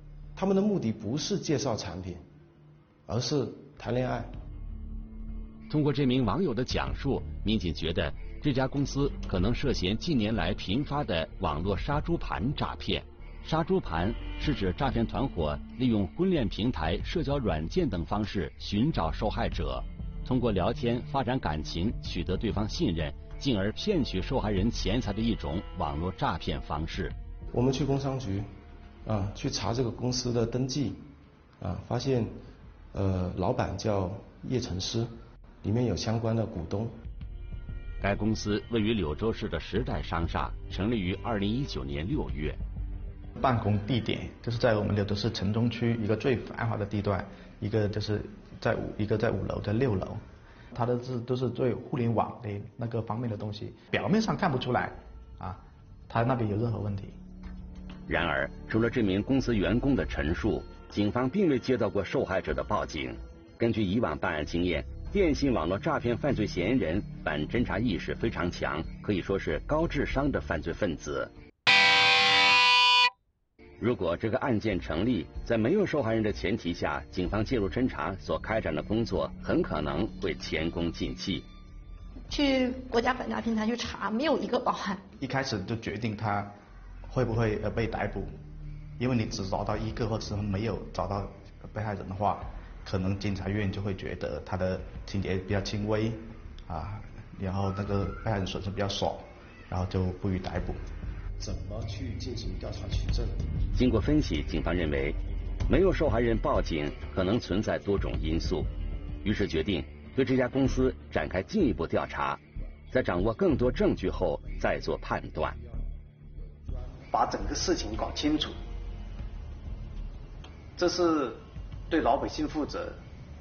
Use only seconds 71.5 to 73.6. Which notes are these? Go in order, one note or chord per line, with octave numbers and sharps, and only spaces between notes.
B4 G5